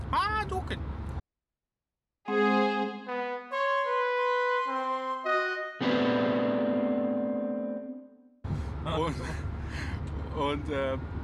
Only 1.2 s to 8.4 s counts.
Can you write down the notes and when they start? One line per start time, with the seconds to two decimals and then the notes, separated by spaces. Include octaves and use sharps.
2.28 G#3 C4 G#4 C5 F#5
3.07 B3
3.52 C#5 C6
3.86 B4
4.17 C6
4.68 C4
5.25 F#4 D#5
5.81 A3 B3 C4 D4 G4 B4